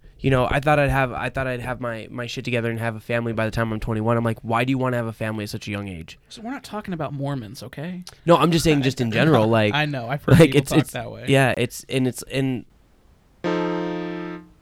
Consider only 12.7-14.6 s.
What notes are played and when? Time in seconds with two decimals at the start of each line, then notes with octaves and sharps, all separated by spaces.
13.44 F3 D#4 A4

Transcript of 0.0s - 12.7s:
You know, I thought I'd have I thought I'd have my my shit together and have a family by the time I'm 21. I'm like, why do you want to have a family at such a young age? So we're not talking about Mormons, okay? No, I'm just saying, just in general, like I know I've heard like people it's talk it's that way. yeah it's and it's and